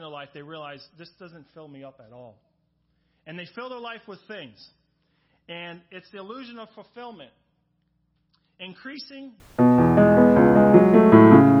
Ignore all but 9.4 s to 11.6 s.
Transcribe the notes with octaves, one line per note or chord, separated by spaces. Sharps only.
B2
E2
G#3
B3
C#2
G#3
F#3
A3
A2
C#3